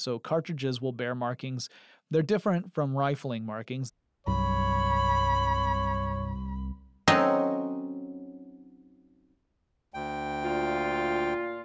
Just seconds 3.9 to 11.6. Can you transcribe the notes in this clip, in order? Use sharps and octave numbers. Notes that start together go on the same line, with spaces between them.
C2 G2 F#3 C#5 B5
F#3 C4 C#4 D#4 A4 D#5
D2 G5
A#2 F4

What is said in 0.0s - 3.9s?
So cartridges will bear markings. They're different from rifling markings.